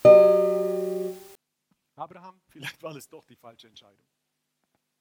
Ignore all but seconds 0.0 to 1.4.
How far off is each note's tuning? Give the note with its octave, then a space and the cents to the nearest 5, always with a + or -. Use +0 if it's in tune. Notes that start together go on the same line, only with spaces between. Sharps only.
F#3 +0 G4 +0 D#5 -45